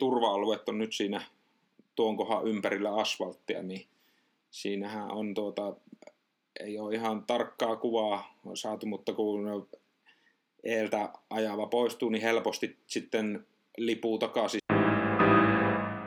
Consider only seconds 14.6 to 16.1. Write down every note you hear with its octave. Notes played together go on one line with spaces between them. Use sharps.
A1 G#2 E3 G3
A1 G#2 E3 G3 D#6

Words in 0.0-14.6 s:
turva-alueet on nyt siinä tuon kohan ympärillä asfalttia, niin siinähän on tuota, ei ole ihan tarkkaa kuvaa saatu, mutta kun eeltä ajava poistuu, niin helposti sitten lipuu takaisin